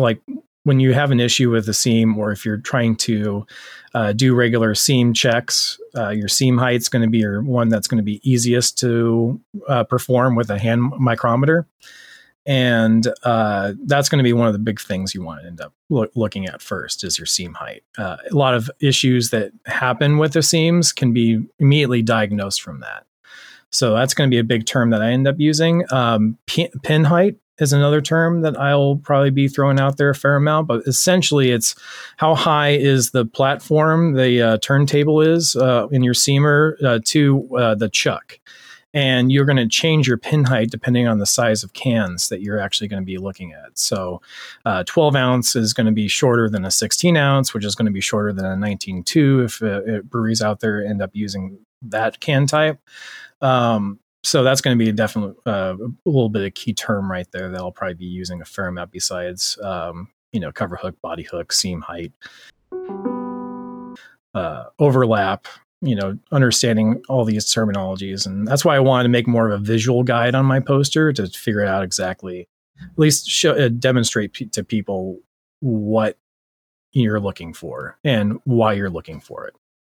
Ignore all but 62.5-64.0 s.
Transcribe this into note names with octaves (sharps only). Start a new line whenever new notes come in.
F#4
G3
B3